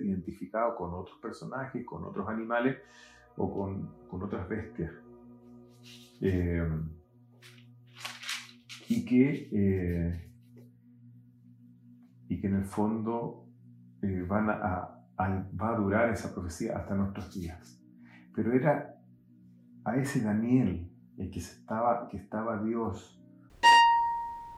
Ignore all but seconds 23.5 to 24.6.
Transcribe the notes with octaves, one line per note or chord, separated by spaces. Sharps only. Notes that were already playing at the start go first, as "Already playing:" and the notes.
A#5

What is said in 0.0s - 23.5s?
identificados con otros personajes, con otros animales o con, con otras bestias. Eh, y, que, eh, que en el fondo eh, va a durar esa profecía hasta nuestros días. Pero era a ese Daniel el que, estaba, que estaba Dios